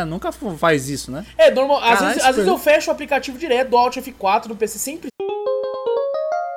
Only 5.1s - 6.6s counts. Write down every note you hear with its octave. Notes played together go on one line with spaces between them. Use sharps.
G4
G#4
C5
C5
C5
A#4
C#5
D#5
F5